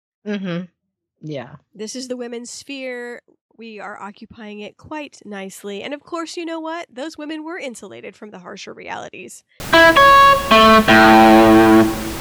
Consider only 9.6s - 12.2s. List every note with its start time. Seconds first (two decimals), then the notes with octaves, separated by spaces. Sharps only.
9.73 E4
9.97 C#5
10.51 A3
10.89 A2